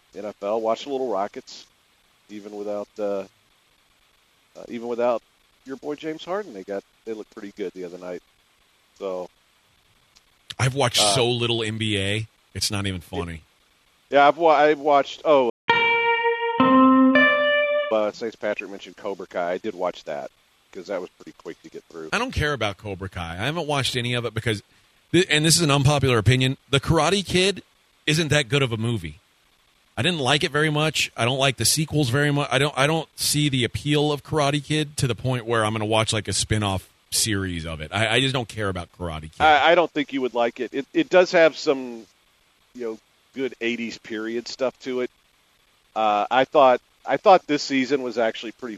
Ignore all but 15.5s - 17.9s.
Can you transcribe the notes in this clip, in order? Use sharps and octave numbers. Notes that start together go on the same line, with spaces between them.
A#4
C4
D5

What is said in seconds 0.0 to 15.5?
NFL. Watch the Little Rockets, even without uh, uh, even without your boy James Harden. They got they looked pretty good the other night. So I've watched Uh, so little NBA. It's not even funny. yeah, I've wa- I've watched. Oh,